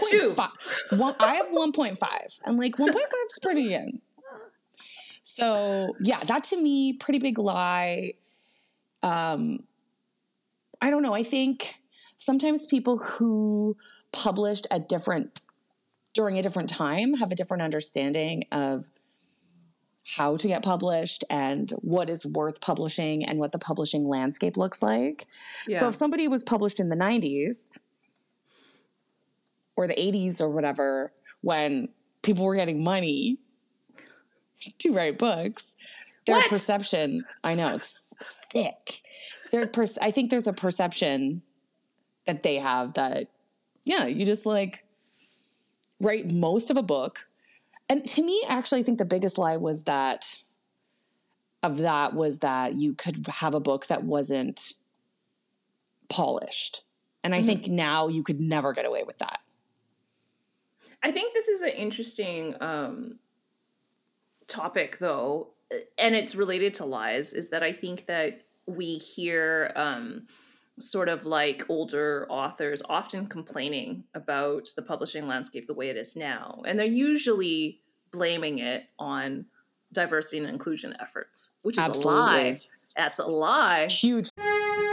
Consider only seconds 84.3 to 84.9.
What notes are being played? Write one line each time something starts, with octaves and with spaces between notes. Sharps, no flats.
G#4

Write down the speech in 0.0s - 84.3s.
two 1.5 One, I have 1.5, and like 1.5 is pretty good. So yeah, that to me, pretty big lie. Um, I don't know. I think sometimes people who published at different during a different time have a different understanding of how to get published and what is worth publishing and what the publishing landscape looks like. yeah. So if somebody was published in the 90s or the 80s or whatever, when people were getting money to write books, their What? perception, I know, it's sick. Their per- I think there's a perception that they have that, yeah, you just like write most of a book. And to me, actually, I think the biggest lie was that of that was that you could have a book that wasn't polished. And I think now you could never get away with that. I think this is an interesting um, topic, though, and it's related to lies. Is that I think that we hear um, sort of like older authors often complaining about the publishing landscape the way it is now, and they're usually blaming it on diversity and inclusion efforts, which is a lie. That's a lie. Huge